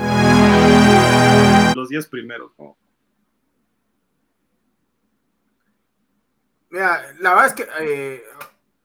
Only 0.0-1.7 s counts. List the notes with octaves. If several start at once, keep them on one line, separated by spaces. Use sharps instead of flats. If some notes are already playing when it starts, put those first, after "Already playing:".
Already playing: E2 B2 G#3 G#5
G5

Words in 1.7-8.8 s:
los 10 primeros. ¿no? Mira, la verdad es que eh,